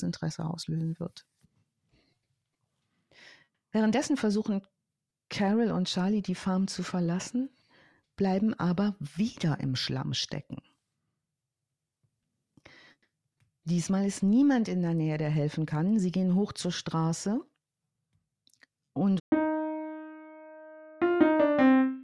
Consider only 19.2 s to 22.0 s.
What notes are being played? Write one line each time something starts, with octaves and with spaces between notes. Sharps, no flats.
D#4
F4
D#4
D4
C4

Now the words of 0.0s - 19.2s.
Interesse auslösen wird. Währenddessen versuchen Carol und Charlie die Farm zu verlassen, bleiben aber wieder im Schlamm stecken. Diesmal ist niemand in der Nähe, der helfen kann. Sie gehen hoch zur Straße und